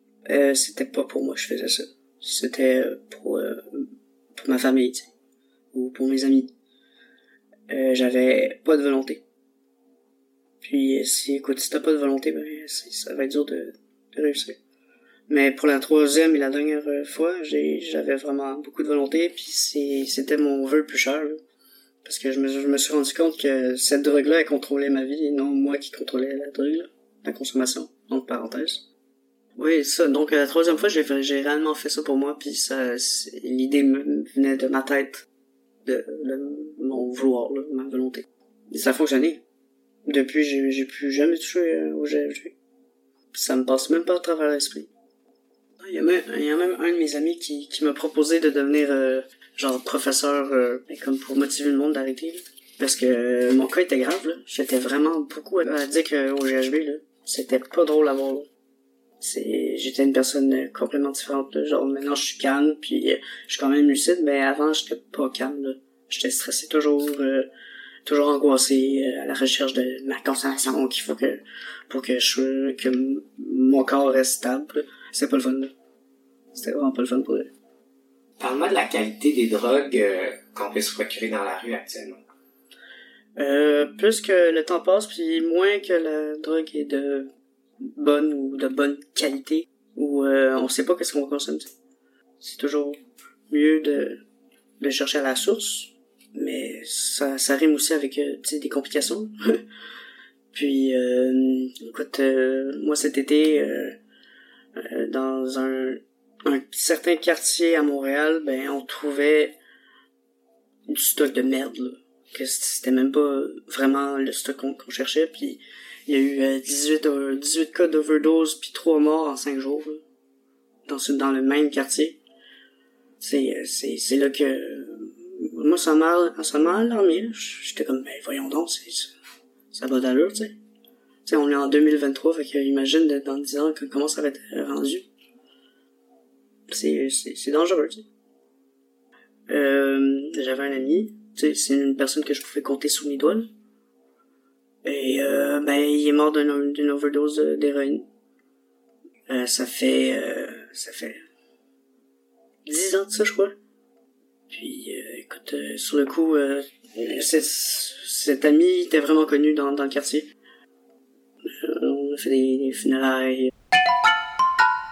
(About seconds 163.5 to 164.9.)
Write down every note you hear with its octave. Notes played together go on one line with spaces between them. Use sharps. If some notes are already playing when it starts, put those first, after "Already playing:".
F#5 A6 D7 D#7 F#7
F5 B5
A5 E6 F6 A6 C#7 F#7
C6
A5 B5 F6 F#6 A#6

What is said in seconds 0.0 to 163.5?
euh, c'était pas pour moi que je faisais ça. C'était pour pour ma famille, ou pour mes amis. j'avais pas de volonté. Puis si écoute, si t'as pas de volonté, ben ça va être dur de, de réussir. Mais pour la troisième et la dernière euh, fois, j'avais vraiment beaucoup de volonté, puis c'était mon vœu plus cher. Parce que je me, je me suis rendu compte que cette drogue-là, elle contrôlait ma vie, et non moi qui contrôlais la drogue, la consommation, entre parenthèses. Oui, ça. Donc la troisième fois, j'ai j'ai réellement fait ça pour moi, puis ça, l'idée venait de ma tête, de, mon vouloir, là, ma volonté. Et ça a fonctionné. Depuis, j'ai plus jamais touché euh, au GFG. Ça me passe même pas à travers l'esprit. Il y, a même, il y a même un de mes amis qui, qui m'a proposé de devenir euh, genre professeur euh, comme pour motiver le monde d'arrêter. Parce que euh, mon cas était grave, là. J'étais vraiment beaucoup à dire qu'au GHB, là, c'était pas drôle à voir. C'est, j'étais une personne complètement différente. Genre maintenant je suis calme, puis je suis quand même lucide, mais avant j'étais pas calme. J'étais stressé toujours, toujours angoissé à la recherche de ma consommation qu'il faut que pour que je que mon corps reste stable. C'est pas le fun. C'était vraiment pas le fun pour eux. Parle-moi de la qualité des drogues euh, qu'on peut se procurer dans la rue actuellement. Euh, plus que le temps passe, puis moins que la drogue est de bonne ou de bonne qualité, ou euh, on sait pas qu'est-ce qu'on consomme. C'est toujours mieux de le chercher à la source, mais ça, ça rime aussi avec euh, des complications. puis, euh, écoute, moi cet été, euh, dans un, un certain quartier à Montréal, ben on trouvait du stock de merde là. que c'était même pas vraiment le stock qu'on cherchait puis il y a eu 18 euh, 18 euh, cas d'overdose puis 3 morts en 5 jours dans le même quartier. C'est c'est c'est là que moi ça m'a ça m'a alarmé. J'étais comme ben voyons donc c'est ça va d'allure, tu sais on est en 2023, fait que imagine dans 10 ans comment ça va être rendu. C'est, c'est, dangereux, tu sais. Euh, j'avais un ami, tu sais, c'est une personne que je pouvais compter sous mes doigts. Et euh, ben il est mort d'une, overdose d'héroïne. Euh, ça fait euh, ça fait 10 ans de ça, je crois. Puis écoute, sur le coup, cet ami était vraiment connu dans, dans le quartier on a fait des, funérailles.